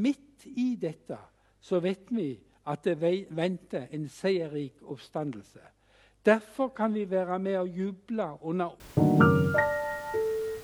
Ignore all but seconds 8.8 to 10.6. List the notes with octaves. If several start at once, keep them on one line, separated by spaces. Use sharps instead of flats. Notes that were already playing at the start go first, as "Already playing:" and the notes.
D3 D#3 F#3 A3 A#3
G#1 F#2 C#3 A#4 D6 F6
D5 A5 A#6
A4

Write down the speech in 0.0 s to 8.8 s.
midt i dette så vet vi at det venter en seierrik oppstandelse. Derfor kan vi være med og juble under